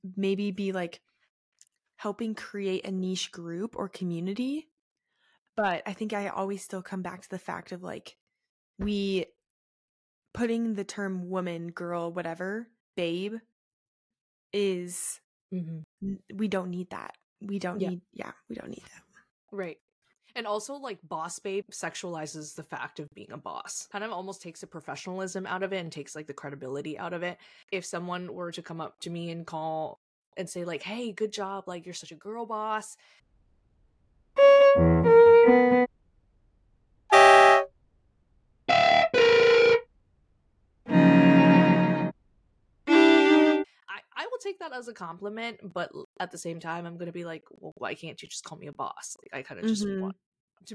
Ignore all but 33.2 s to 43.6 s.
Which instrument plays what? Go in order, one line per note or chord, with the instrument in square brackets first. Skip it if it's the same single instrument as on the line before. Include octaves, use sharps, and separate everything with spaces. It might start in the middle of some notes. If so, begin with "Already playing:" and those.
[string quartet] C#5
E2
A#4
B3
[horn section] G4 C#5 D#5 E5 G#5
[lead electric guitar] E5 F5
A#4 B4
[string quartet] C#3 F3 F#3 A#3 C#4 D#4
[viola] D4 G4 [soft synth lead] E4
[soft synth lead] D#4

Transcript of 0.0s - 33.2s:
maybe be like helping create a niche group or community. But I think I always still come back to the fact of like, we putting the term woman, girl, whatever, babe is, mm-hmm. we don't need that. We don't yeah. need, yeah, we don't need that. Right. And also, like, boss babe sexualizes the fact of being a boss. Kind of almost takes the professionalism out of it and takes, like, the credibility out of it. If someone were to come up to me and call and say, like, hey, good job, like, you're such a girl boss,